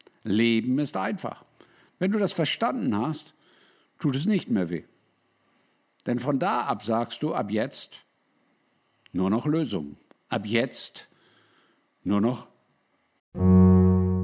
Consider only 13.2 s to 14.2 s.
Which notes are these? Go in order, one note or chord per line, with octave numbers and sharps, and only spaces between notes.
F#2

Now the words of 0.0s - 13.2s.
Leben ist einfach. Wenn du das verstanden hast, tut es nicht mehr weh. Denn von da ab sagst du ab jetzt nur noch Lösungen. Ab jetzt nur noch